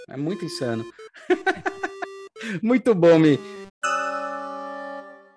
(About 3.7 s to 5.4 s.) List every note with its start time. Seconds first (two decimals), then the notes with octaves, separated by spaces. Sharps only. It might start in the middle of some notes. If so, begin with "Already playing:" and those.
3.83 G3 C#4 D5 D#6 E6 F#6